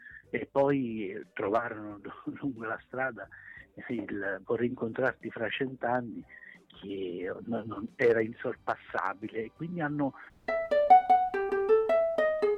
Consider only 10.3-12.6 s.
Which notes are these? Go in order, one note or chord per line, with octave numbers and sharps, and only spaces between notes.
E5
D5
F#5
F#5
G4
G4
A4
E5
D#5
G#4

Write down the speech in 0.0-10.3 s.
e poi trovarono lungo la strada il vorrei incontrarti fra cent'anni che era insorpassabile e quindi hanno,